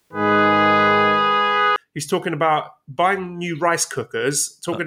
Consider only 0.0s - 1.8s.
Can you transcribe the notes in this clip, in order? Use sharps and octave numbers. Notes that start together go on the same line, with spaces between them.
G#2 D#3 G#3 G#4 B4